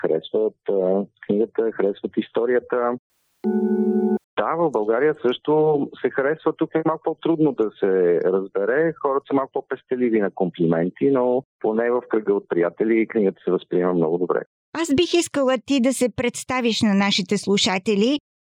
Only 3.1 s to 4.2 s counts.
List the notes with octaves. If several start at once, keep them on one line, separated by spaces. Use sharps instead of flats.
G#3 A3 F#4